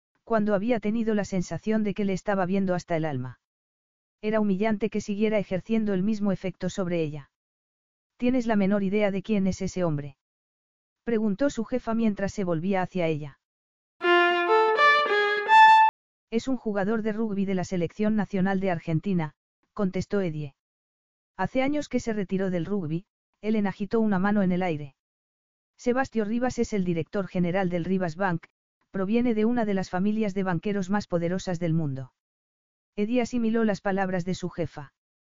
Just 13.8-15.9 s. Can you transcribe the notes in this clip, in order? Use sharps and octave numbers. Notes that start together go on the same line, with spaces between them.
F4
A4
D5
G#4
A5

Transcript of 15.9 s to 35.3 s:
Es un jugador de rugby de la Selección Nacional de Argentina, contestó Edie. Hace años que se retiró del rugby, Ellen agitó una mano en el aire. Sebastio Rivas es el director general del Rivas Bank, proviene de una de las familias de banqueros más poderosas del mundo. Edie asimiló las palabras de su jefa.